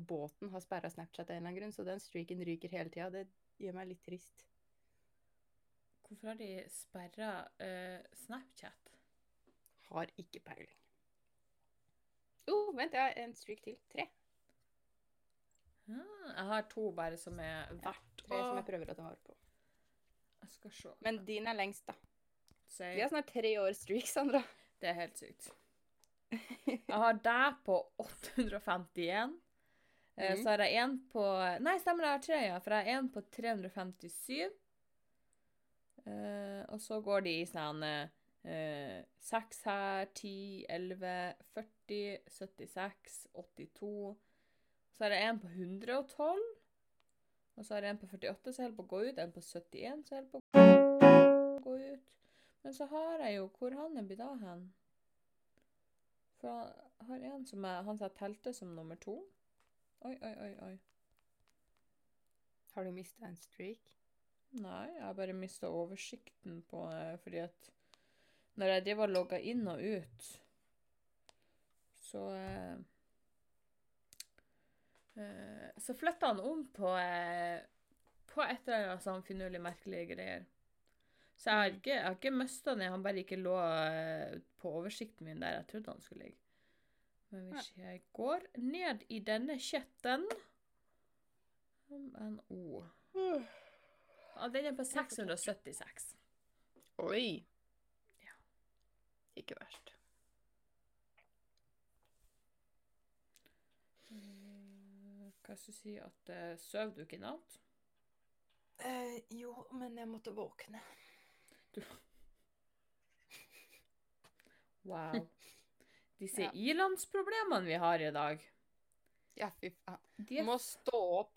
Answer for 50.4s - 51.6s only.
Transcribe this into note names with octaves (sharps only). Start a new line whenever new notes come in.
G#2 F#3 A3 C#4
A2 E3 B3 C#4 F#4 B4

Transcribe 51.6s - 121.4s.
å gå ut. Men så har jeg jo Hvor han er blitt av hen? For jeg har en som er Han som jeg telte som nummer to. Oi, oi, oi, oi. Har du mista en streak? Nei, jeg har bare mista oversikten på fordi at når jeg driver og logger inn og ut, så eh, eh, Så flytta han om på eh, på et eller annet sånn finurlig merkelige greier. Så jeg har Mm. ikke, jeg har ikke mista den, han bare ikke lå eh, på oversikten min der jeg trodde han skulle ligge. Men hvis jeg går ned i denne chatten MNO ja, Den er på 676. Oi. Ja. Ikke verst. Eh, Hva skal du si at uh, Søv du ikke i natt? Eh, jo, men jeg måtte våkne. Wow. Disse Ja. ilandsproblemene vi har i dag Ja, fy faen. de må stå opp